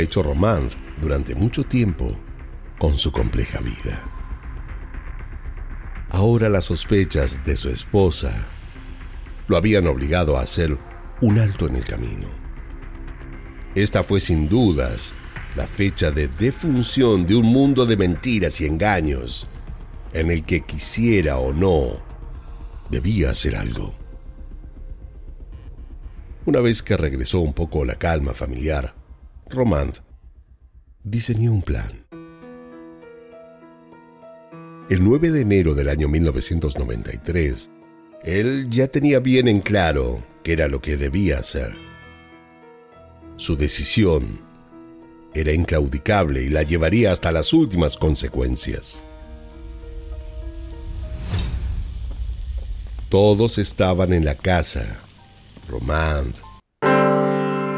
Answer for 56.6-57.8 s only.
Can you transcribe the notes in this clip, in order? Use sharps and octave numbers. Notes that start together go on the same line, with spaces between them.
D3 G3 C4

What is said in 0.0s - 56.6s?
hecho Romand durante mucho tiempo con su compleja vida. Ahora las sospechas de su esposa lo habían obligado a hacer un alto en el camino. Esta fue sin dudas la fecha de defunción de un mundo de mentiras y engaños en el que quisiera o no debía hacer algo. Una vez que regresó un poco la calma familiar, Romand diseñó un plan. El 9 de enero del año 1993, él ya tenía bien en claro qué era lo que debía hacer. Su decisión era inclaudicable y la llevaría hasta las últimas consecuencias. Todos estaban en la casa. Romand,